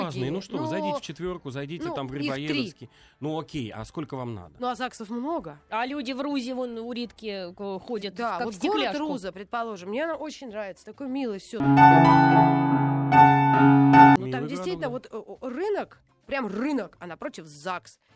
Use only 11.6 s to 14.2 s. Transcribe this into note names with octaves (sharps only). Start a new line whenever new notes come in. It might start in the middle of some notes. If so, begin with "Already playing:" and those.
Already playing: C#3
F#5 A5
E3
G5 B5
E3 F#5 A5
C#3
C#3 F#5 A5
C#3
C#3 F#5 A5